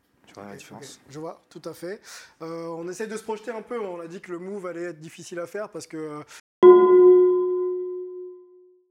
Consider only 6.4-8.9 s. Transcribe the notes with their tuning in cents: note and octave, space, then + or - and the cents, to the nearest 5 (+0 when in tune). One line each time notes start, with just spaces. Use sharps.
F#4 -30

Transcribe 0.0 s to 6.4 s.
Tu vois la différence Je vois, tout à fait. Euh, on essaie de se projeter un peu. On a dit que le move allait être difficile à faire parce que